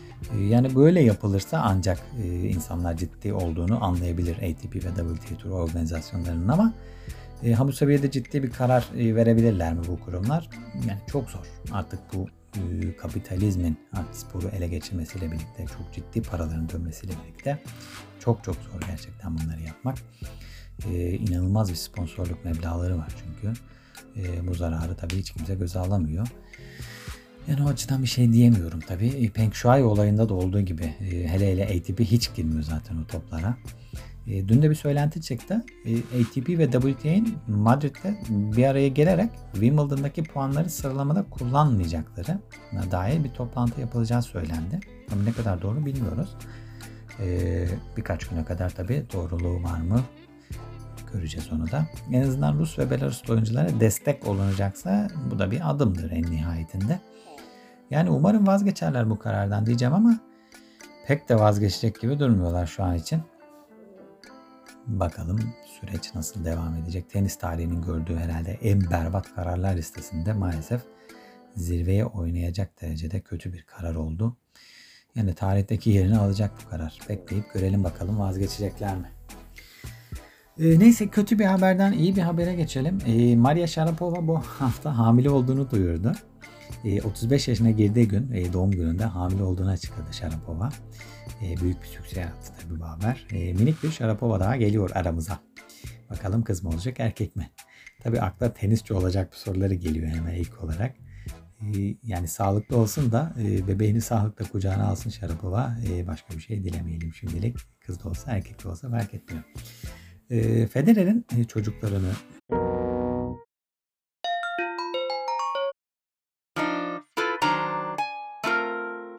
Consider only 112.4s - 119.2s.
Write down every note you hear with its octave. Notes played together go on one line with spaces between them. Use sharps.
B1 F2 B2 B3 A#4
F5
F6
F4
B5
C5
G#5
A#5
C#6
C#5
F3 D4 D#4
E4 F4 A4 B4
D#3 F#3 D4 C5 A#5
G#5
A3 C4 F4 A#4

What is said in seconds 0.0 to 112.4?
E, yani böyle yapılırsa ancak insanlar ciddi olduğunu anlayabilir ATP ve WTA Tour organizasyonlarının ama ha bu seviyede ciddi bir karar verebilirler mi bu kurumlar? Yani çok zor. Artık bu e, kapitalizmin sporu ele geçirmesiyle birlikte çok ciddi paraların dönmesiyle birlikte çok çok zor gerçekten bunları yapmak. E, inanılmaz bir sponsorluk meblağları var çünkü. E, bu zararı tabii hiç kimse göze alamıyor. Yani o açıdan bir şey diyemiyorum tabii. E, Peng Shuai olayında da olduğu gibi e, hele hele ATP hiç girmiyor zaten o toplara. E, dün de bir söylenti çıktı. E, ATP ve WTA'nin Madrid'de bir araya gelerek Wimbledon'daki puanları sıralamada kullanmayacakları dair bir toplantı yapılacağı söylendi. Ama ne kadar doğru bilmiyoruz. E, birkaç güne kadar tabii doğruluğu var mı göreceğiz onu da. En azından Rus ve Belarus oyunculara destek olunacaksa bu da bir adımdır en nihayetinde. Yani umarım vazgeçerler bu karardan diyeceğim ama pek de vazgeçecek gibi durmuyorlar şu an için. Bakalım süreç nasıl devam edecek. Tenis tarihinin gördüğü herhalde en berbat kararlar listesinde maalesef zirveye oynayacak derecede kötü bir karar oldu. Yani tarihteki yerini alacak bu karar. Bekleyip görelim bakalım vazgeçecekler mi? E, neyse kötü bir haberden iyi bir habere geçelim. E, Maria Sharapova bu hafta hamile olduğunu duyurdu. E, 35 yaşına girdiği gün e, doğum gününde hamile olduğunu açıkladı Sharapova. E, büyük bir sükse yarattı tabii bu haber. E, minik bir Sharapova daha geliyor aramıza. Bakalım kız mı olacak erkek mi? Tabii akla tenisçi olacak bir soruları geliyor hemen ilk olarak. Yani sağlıklı olsun da e, bebeğini sağlıkla kucağına alsın Sharapova. E, başka bir şey dilemeyelim şimdilik. Kız da olsa erkek de olsa fark etmiyor. E, Federer'in çocuklarını